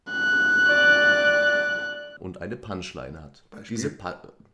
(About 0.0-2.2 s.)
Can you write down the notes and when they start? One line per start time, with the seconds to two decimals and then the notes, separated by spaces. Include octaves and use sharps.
0.12 F#6
0.67 D5